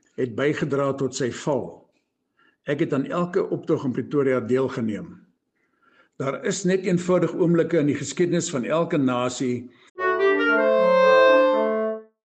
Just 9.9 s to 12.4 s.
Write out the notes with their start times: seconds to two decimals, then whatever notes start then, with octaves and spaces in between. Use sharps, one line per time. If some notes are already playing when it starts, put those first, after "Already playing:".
9.98 A2 F#4
10.18 G4
10.25 D4
10.37 A#4
10.50 A3
10.57 C5
10.76 F#3
11.02 A2
11.27 D4
11.53 A3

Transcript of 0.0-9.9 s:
het bygedra tot sy val. Ek het aan elke optog in Pretoria deelgeneem. Daar is net eenvoudig oomblikke in die geskiedenis van elke nasie